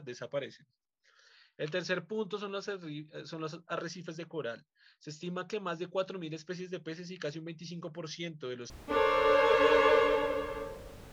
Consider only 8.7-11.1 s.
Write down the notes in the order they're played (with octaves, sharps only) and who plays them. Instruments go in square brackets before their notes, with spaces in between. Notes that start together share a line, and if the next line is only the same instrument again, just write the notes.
[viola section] D4 A4 A#4 C5 C#5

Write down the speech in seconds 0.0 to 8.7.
desaparecen. El tercer punto son los, son los arrecifes de coral. Se estima que más de 4.000 especies de peces y casi un 25% de los